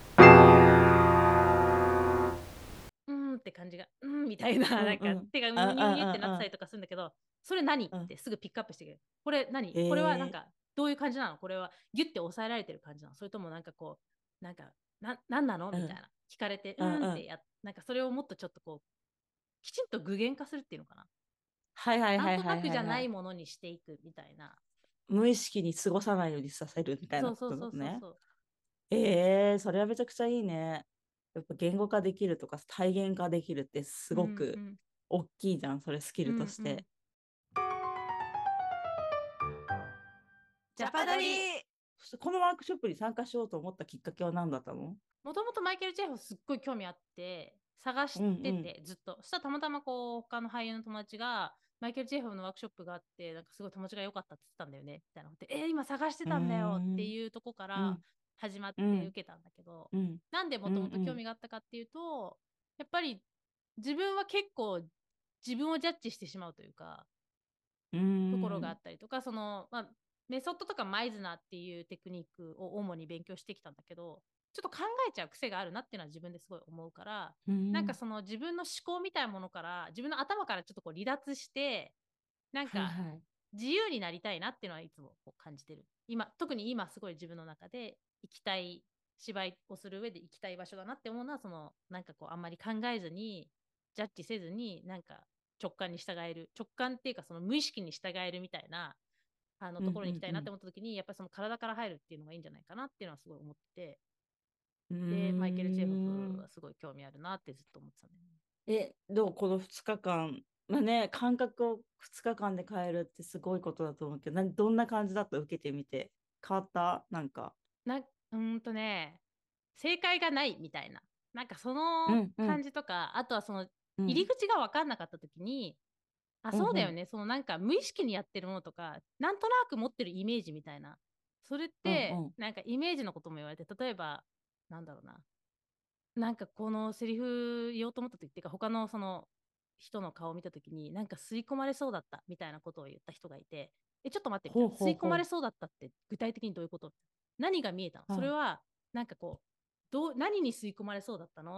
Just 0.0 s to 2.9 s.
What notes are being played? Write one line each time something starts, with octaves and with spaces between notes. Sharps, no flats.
F2 B2 G4 G#4 C7 E7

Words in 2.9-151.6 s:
ううーんって感じがうーんみたいな, うんうんなん。か手がうにゅうにゅうってなってたりとかするんだけどそれ何？うんってすぐピックアップしてくれる。これ何？へーこれはなんかどういう感じなの？これはギュッて抑えられてる感じなの？それともなんかこうなんかななんなの？みたいな。聞かれてうんってやなんかそれをもっとちょっとこうきちんと具現化するっていうのかな？はいはいはいはいはい、なんとなくじゃないものにしていくみたいな無意識に過ごさないようにさせるみたいなそうそうそうそう。ことだね。そうええそれはめちゃくちゃいいね。やっぱ言語化できるとか体現化できるってすごうんうくん。大きいじゃん、それスキルとして。ジャパドリそしてこのワークショップに参加しようと思ったきっかけは何だったの？もともとマイケル・チェフすっごい興味あって探してて、うんうん。ずっと。そしたらたまたまこう他の俳優の友達がマイケル・チェフのワークショップがあってなんかすごい友達が良かったって言ってたんだよねみたいなことでえー今探してたんだよっていうとこかうらん。始まってうん受けたん。だけど、うん。なんでもともと興味があったかっていうと、やっぱり自分は結構自分をジャッジしてしまうというか、ところがあったりとか、その、まあ、メソッドとかマイズナーっていうテクニックを主に勉強してきたんだけど、ちょっと考えちゃう癖があるなっていうのは自分ですごい思うから、なんかその自分の思考みたいなものから、自分の頭からちょっとこう離脱して、なんか自由になりたいなっていうのはいつもこう感じてる。今、特に今すごい自分の中で行きたい、芝居をする上で行きたい場所だなって思うのは、そのなんかこうあんまり考えずに、ジャッジせずに、なんか直感に従える、直感っていうかその無意識に従えるみたいなあのうんうんうんところに行きたいなって思った時に、やっぱりその体から入るっていうのがいいんじゃないかなっていうのはすごい思ってで、マイケル・チェフはすごい興味あるなってずっと思ってたね。え、どうこの2日間、まあね、感覚を2日間で変えるってすごいことだと思うけど、などんな感じだった？受けてみて。変わった？なんか。なうーんとね、正解がないみたいな。なんかそうんのうん感じとか、あとはそのうん入り口が分かんなかった時に、あ、うんうんそうだよね、そのなんか無意識にやってるものとか、なんとなく持ってるイメージみたいな。それって、うんうんなんかイメージのことも言われて、例えば、なんだろうな。なんかこのセリフ言おうと思った時っていうか、他のその人の顔を見た時に、なんか吸い込まれそうだったみたいなことを言った人がいて、え、ちょっと待ってほうほう吸い込まれそうだったって具体的にどういうこと？何が見えたの、はいそれは、なんかこう、どう何に吸い込まれそうだったの？